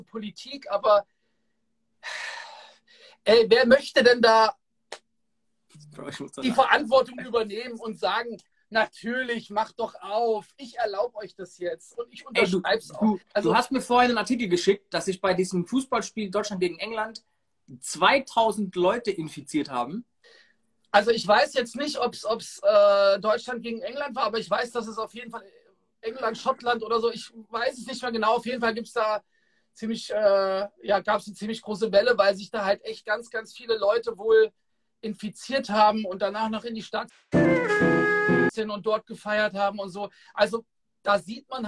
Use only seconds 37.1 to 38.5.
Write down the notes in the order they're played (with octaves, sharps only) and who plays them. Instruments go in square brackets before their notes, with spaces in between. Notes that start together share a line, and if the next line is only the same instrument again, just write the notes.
[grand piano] D3 F3 B3 E4 B4 [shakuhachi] D5
[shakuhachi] C5
B4
A4
G#4
[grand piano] D3 F3 B3 E4 B4
C3 F3 B3 F4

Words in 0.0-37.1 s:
Politik, aber ey, wer möchte denn da die Verantwortung übernehmen und sagen, natürlich, macht doch auf, ich erlaube euch das jetzt und ich unterschreibe es auch. Du, also, du hast mir vorhin einen Artikel geschickt, dass sich bei diesem Fußballspiel Deutschland gegen England 2000 Leute infiziert haben. Also ich weiß jetzt nicht, ob es äh, Deutschland gegen England war, aber ich weiß, dass es auf jeden Fall England, Schottland oder so, ich weiß es nicht mehr genau. Auf jeden Fall gibt es da ziemlich, äh, ja, gab es eine ziemlich große Welle, weil sich da halt echt ganz, ganz viele Leute wohl infiziert haben und danach noch in die Stadt